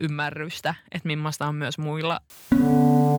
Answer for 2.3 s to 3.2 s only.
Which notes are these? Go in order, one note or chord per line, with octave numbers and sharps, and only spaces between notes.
D3 B3 C#4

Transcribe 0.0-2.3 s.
ymmärrystä, että millaista on myös muilla